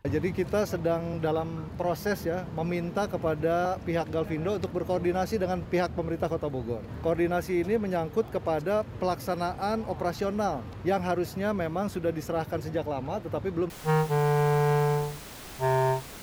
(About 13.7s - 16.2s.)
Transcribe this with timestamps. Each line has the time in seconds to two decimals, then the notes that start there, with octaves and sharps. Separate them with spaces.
13.85 D#3
14.09 D3
15.60 C3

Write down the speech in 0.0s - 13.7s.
Jadi kita sedang dalam proses ya meminta kepada pihak Galvindo untuk berkoordinasi dengan pihak pemerintah Kota Bogor. Koordinasi ini menyangkut kepada pelaksanaan operasional yang harusnya memang sudah diserahkan sejak lama tetapi belum